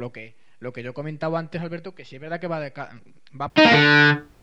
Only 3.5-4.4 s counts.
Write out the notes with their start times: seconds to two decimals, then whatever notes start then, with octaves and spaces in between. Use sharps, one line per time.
3.58 D#4
3.65 A#3
3.73 D3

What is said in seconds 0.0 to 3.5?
lo que, lo que yo comentaba antes, Alberto, que sí es verdad que va, de va